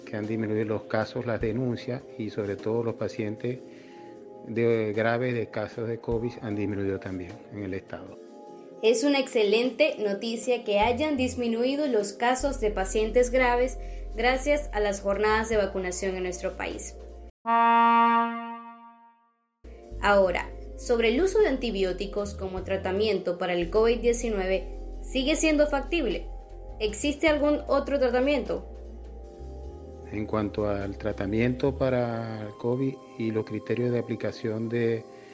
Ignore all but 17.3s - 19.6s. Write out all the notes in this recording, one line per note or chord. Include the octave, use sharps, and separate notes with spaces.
A#3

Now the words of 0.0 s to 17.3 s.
que han disminuido los casos, las denuncias y sobre todo los pacientes de, graves de casos de COVID han disminuido también en el estado. Es una excelente noticia que hayan disminuido los casos de pacientes graves gracias a las jornadas de vacunación en nuestro país.